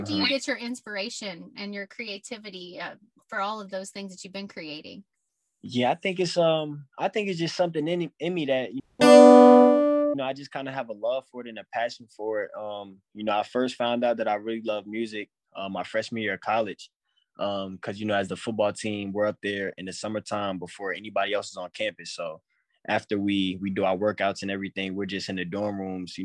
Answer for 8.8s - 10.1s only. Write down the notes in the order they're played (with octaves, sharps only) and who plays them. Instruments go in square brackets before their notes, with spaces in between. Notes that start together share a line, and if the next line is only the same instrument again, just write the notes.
[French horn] B3 [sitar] D4